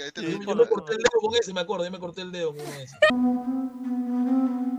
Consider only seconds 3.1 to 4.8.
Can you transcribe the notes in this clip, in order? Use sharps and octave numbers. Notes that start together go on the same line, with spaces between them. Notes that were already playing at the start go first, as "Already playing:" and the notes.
Already playing: B3
C4
B3
B3
C4
B3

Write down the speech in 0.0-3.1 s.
Esta es la Yo última. me corté el dedo con ese, me acuerdo, yo me corté el dedo con ese.